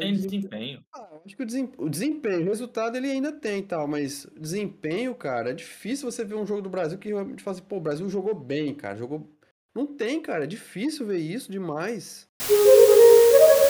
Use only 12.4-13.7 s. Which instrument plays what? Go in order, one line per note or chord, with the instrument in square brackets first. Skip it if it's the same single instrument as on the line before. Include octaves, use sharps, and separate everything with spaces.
[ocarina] G#4
C5
A#4
G#4
A#4
C#5
D#5
C#5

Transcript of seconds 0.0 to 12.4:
tem Desempenho- desempenho. Ah, eu acho que o, desem- o desempenho, o resultado ele ainda tem e tal, mas desempenho, cara, é difícil você ver um jogo do Brasil que realmente fala assim, pô, o Brasil jogou bem, cara, jogou. Não tem, cara, é difícil ver isso demais.